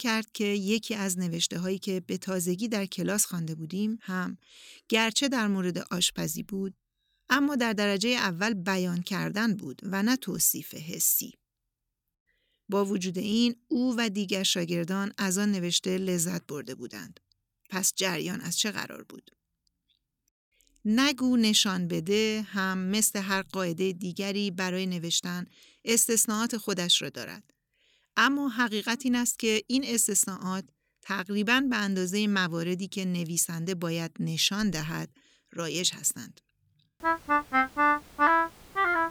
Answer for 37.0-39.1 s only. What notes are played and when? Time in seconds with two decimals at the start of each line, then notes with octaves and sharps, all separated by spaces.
37.04 E4
37.29 D4
37.53 C4
37.78 D4
38.20 D4
38.27 E4
38.76 G4
38.85 F4
38.95 E4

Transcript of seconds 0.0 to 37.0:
کرد که یکی از نوشته هایی که به تازگی در کلاس خوانده بودیم هم گرچه در مورد آشپزی بود اما در درجه اول بیان کردن بود و نه توصیف حسی. با وجود این او و دیگر شاگردان از آن نوشته لذت برده بودند. پس جریان از چه قرار بود؟ نگو نشان بده هم مثل هر قاعده دیگری برای نوشتن استثناءات خودش را دارد. اما حقیقت این است که این استثناءات تقریبا به اندازه مواردی که نویسنده باید نشان دهد رایج هستند.